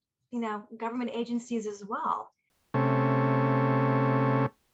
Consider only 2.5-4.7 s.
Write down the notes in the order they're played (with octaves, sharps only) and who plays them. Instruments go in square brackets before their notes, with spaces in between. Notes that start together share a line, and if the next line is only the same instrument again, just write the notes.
[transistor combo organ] C3 A3 C#4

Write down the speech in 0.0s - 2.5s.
you know government agencies as well